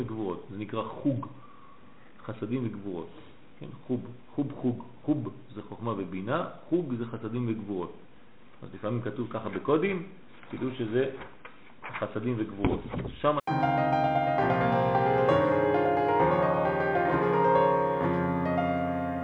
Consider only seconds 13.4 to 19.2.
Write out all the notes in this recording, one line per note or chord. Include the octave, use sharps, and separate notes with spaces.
C#2 C3 D#3 G5
F5
D#5
G5
F5
F5
D#5
C2 A#2 F3 G4
F4
A#3
C4
G4
G#4
C5
G2 D#3 C#5
C5
G#4
G#4
F4
F4
G#4
A#4
D#2 C#3 F3 C5
C#5
D#5
D#5
G4
G4
F4
D#4
D#2 C#3 F3 F4
G#4
A#4
C5
C#5
F2 C#3 F3
D#5
F5